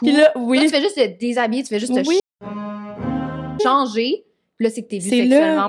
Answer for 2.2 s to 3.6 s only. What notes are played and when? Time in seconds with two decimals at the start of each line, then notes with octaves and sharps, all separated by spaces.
2.41 G#3
2.98 D#2 C4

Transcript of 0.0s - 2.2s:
Puis là, oui. tu fais juste te déshabiller, tu fais juste te Oui.